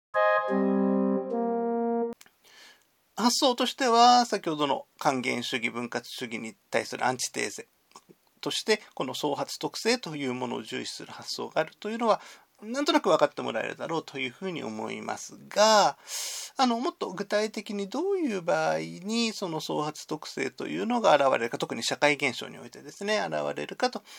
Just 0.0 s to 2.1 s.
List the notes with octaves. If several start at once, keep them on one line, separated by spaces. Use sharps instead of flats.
C5 D#5 G#5
G3 C4
A#3